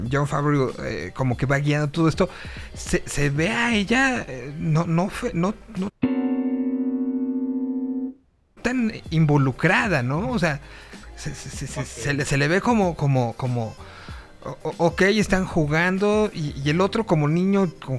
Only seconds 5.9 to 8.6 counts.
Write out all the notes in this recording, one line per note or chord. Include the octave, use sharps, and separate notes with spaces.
B3 C4 D4 F#4 A#4 C#5